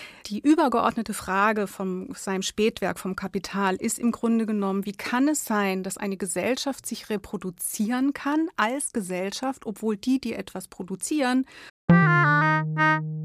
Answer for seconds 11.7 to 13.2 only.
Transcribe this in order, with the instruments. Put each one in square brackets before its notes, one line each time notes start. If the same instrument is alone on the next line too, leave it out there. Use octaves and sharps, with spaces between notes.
[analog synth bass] F3 [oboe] G4
[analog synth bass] D#3 [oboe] F4
[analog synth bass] D3
[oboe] D4
[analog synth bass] D#3
[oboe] D#4
D#4